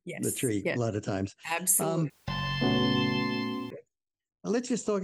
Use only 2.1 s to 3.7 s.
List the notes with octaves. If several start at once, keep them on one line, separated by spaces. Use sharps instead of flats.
F#1 A5 C6
A#2 A3 B3 C#4 F#4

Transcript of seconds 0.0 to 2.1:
Yes. The tree yes. a lot of times. Absolutely.